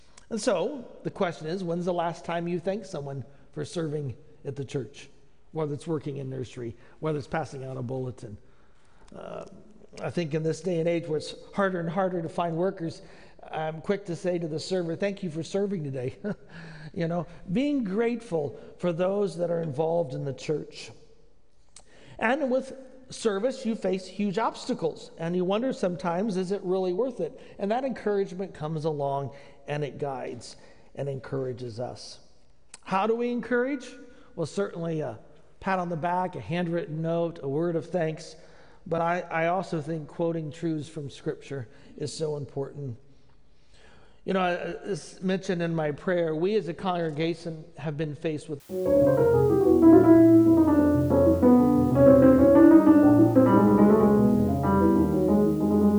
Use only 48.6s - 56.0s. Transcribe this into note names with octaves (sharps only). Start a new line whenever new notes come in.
F#3
D2 C#5
C#5
C#3
C5
F1 A#4
C3 G#4
F3 G4
F#4
E2
A#1 E4
F4
F3
E4
A#1
A2
F2 E4
D#4
D#3
D4
F2
C3
F2 C#4
F3
F2 B3
D3
E1
C3 C#4
E1 C4
D2 C4
A1 C#4
E3 D4
G3 D#4
G#2 D4
A#1
F3
A#1 C4
G3
G#2
G#3
C#2 G3
G#3
F#3
A3
C#2 G#3
B2
F1
C#3
F1 G3
E2
D#2
F#3
D#2 G#3
D#3
F2 G#3
G#3
G3
G#3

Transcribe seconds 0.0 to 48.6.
And so the question is when's the last time you thanked someone for serving at the church, whether it's working in nursery, whether it's passing out a bulletin? Uh, I think in this day and age where it's harder and harder to find workers, I'm quick to say to the server, Thank you for serving today. you know, being grateful for those that are involved in the church. And with service, you face huge obstacles, and you wonder sometimes, is it really worth it? And that encouragement comes along and it guides and encourages us. How do we encourage? Well, certainly a pat on the back, a handwritten note, a word of thanks. But I, I also think quoting truths from Scripture is so important. You know, as mentioned in my prayer, we as a congregation have been faced with